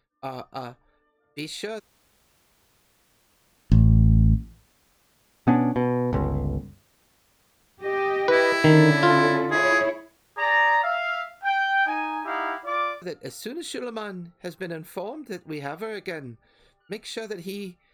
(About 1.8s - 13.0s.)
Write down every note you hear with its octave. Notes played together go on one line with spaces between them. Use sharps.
A1
B2 B3 C#4 D4
B2
G1 C#2
G4 D#5
E4 B4
D3 D#3 C#4 A4
F4
E4 G#4 C#5
G#4 D5 A#5
E5 F5
G5
D#4 G#5
D#4 E4 G4 F5 F#5
F4 D5 D6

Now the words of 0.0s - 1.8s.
uh uh be sure